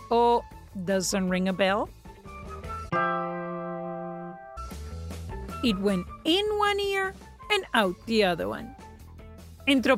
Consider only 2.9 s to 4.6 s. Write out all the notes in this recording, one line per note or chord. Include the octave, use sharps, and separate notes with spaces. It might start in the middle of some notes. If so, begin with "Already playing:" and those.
F3 G4 E5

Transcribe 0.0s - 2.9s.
o doesn't ring a bell.